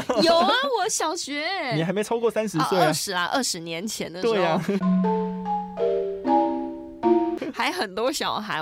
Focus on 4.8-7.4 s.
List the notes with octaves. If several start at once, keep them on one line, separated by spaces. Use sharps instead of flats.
F#3 C6
A4 A5
G#5
G4 A#4 D5 E5
C4 E4 D5 G#5 A#5
A#3 E4 F4 F5 A#5